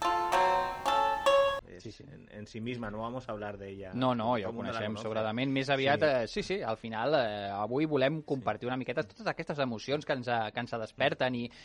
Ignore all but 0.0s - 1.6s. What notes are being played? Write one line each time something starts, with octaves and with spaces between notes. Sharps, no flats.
F4 A4
B2 F#3 C4
C#4 A4
C#5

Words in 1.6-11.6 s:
Es Sí, sí. En, en sí misma, no vamos a hablar de ella. No, no, ja ho coneixem sobradament. Més aviat, Sí. sí, eh, sí, sí al final, eh, avui volem compartir una miqueta totes aquestes emocions que ens, que ens desperten i,